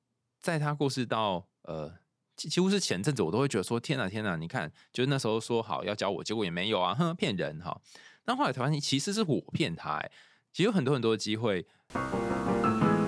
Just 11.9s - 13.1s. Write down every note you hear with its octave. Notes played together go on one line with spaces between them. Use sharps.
C2 C#6
A#2 G3 A#3
C2
A#2 G3 A#3
A2 E6
E3 G#3 B3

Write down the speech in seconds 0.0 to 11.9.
在他过世到呃。几乎是前阵子，我都会觉得说：“天哪，天哪！你看，就是那时候说好要教我，结果也没有啊，哼，骗人哈！”那后来才发现，其实是我骗他。哎，其实有很多很多的机会，